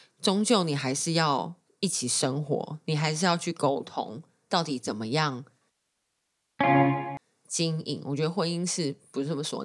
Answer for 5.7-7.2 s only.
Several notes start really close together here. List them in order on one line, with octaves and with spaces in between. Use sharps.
C#4 F4 C#3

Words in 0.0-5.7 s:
终究你还是要一起生活，你还是要去沟通，到底怎么样。